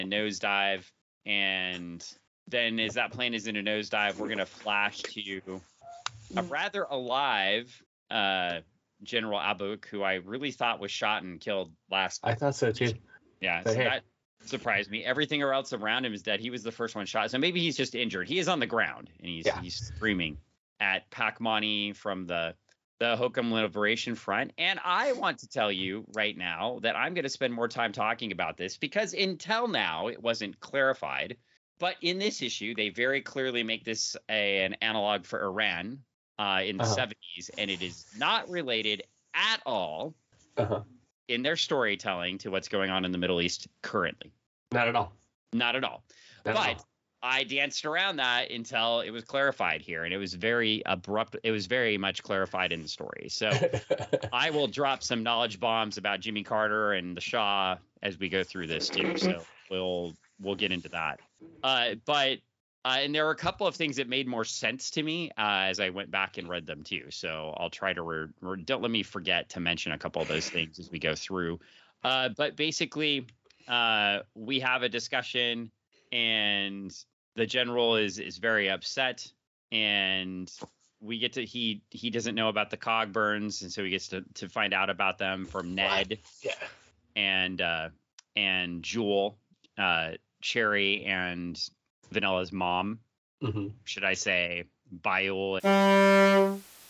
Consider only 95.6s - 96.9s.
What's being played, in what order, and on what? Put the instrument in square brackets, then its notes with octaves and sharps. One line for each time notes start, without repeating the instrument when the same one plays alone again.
[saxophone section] G3